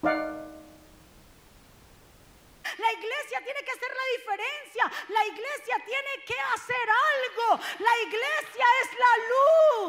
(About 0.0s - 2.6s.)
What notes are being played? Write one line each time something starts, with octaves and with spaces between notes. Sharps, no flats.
D#4 D5 F5 F#5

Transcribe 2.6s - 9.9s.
la iglesia tiene que hacer la diferencia, la iglesia tiene que hacer algo, la iglesia es la